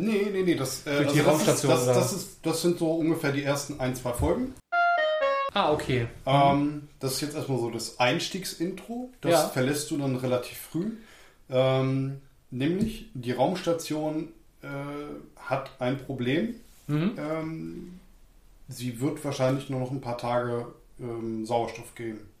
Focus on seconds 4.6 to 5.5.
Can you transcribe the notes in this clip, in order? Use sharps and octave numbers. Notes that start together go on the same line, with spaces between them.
F5
D#5
C#5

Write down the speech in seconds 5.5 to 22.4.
Ah, okay. Ähm, das ist jetzt erstmal so das Einstiegsintro. Das ja. verlässt du dann relativ früh. Ähm, nämlich, die Raumstation äh, hat ein Problem. Mhm. Ähm, sie wird wahrscheinlich nur noch ein paar Tage ähm, Sauerstoff geben.